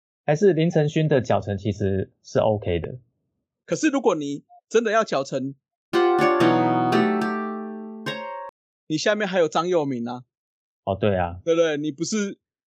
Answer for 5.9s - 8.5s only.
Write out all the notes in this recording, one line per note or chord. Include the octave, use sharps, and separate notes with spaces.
F4 G4 C5 F#5
D4 F4 C#5 D5
B2 E3 F#3 D#4
F#3 A3 G4 A4
G4
C5 C#5 A#5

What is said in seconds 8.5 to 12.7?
你下面还有张佑铭啊。哦，对啊，对不对？你不是